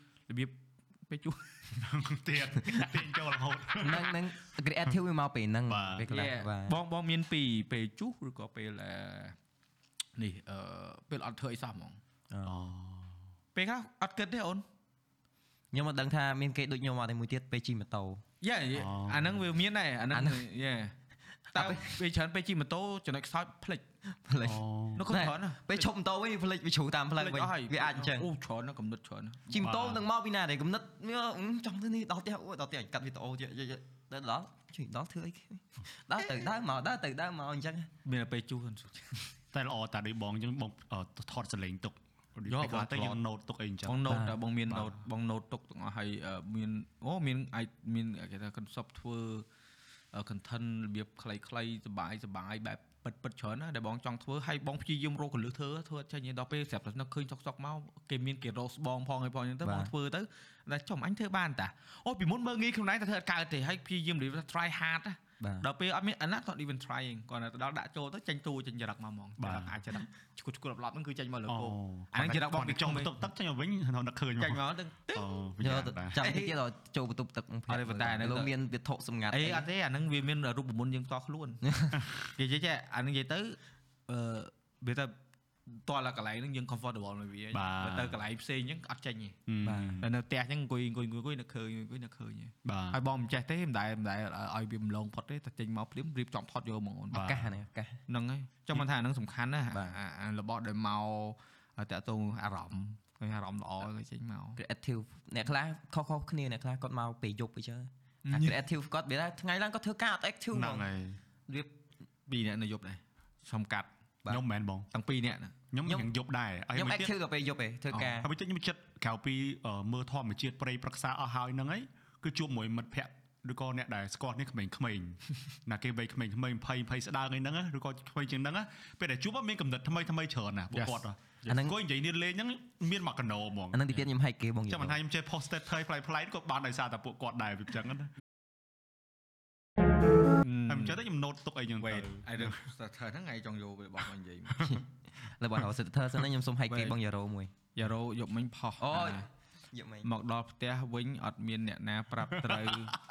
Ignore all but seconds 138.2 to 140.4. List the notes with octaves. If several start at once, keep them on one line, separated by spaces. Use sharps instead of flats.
D2 F3 G#3
E3 A4
C#4